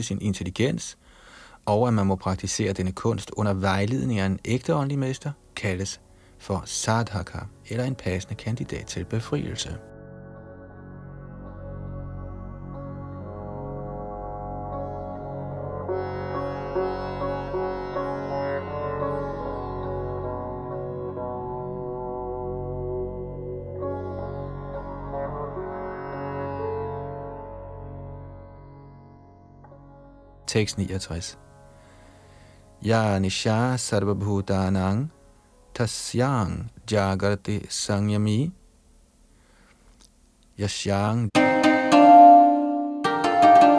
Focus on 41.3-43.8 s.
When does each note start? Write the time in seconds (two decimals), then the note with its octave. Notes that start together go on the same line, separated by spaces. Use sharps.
41.35 C4 D#4
41.63 C4 D#4
41.92 D4 F4
43.04 G4 A#4
43.24 F4 A4
43.42 D#4 G4
43.55 G4
43.61 D4 F4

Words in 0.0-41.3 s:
i sin intelligens, og at man må praktisere denne kunst under vejledning af en ægte åndelig mester, kaldes for sadhaka eller en passende kandidat til befrielse. Tekst 69. Ya nisha sarvabhutanang tasyang jagrati sangyami yasyang